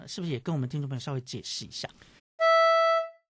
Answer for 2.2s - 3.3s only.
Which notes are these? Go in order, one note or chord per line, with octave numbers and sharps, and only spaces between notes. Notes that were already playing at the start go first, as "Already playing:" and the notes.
E5